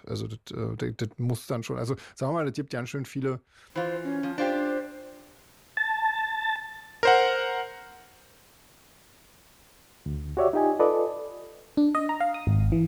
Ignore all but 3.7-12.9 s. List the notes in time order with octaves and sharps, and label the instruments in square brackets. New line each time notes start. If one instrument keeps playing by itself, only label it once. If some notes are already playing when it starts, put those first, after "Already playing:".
[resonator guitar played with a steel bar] E3 F4 [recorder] C5
[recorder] C#4
[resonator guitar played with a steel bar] F3
[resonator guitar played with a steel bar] D4 F4 G4 [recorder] C5
[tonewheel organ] A5
[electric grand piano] A#4 C5 F#5
[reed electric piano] D2
F#4 G4 C#5 D5 E5
D#4 F4 G4 D#5 G#5
F4 A4 B4 D5 D#5
[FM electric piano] D4
D#5
A#5
F5
D#6
G#1
E3